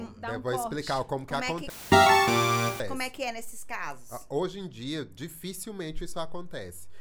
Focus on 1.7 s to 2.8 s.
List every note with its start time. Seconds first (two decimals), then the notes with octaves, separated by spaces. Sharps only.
1.92 G4 E5 F5 A#5
2.06 A5 C#6
2.27 A#2 D6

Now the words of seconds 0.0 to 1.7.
Eu um vou corte. explicar como que como acontece.